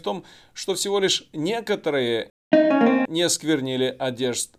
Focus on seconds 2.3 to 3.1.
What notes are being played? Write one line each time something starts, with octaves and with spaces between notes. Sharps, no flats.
D#4
C#4
A#3
C4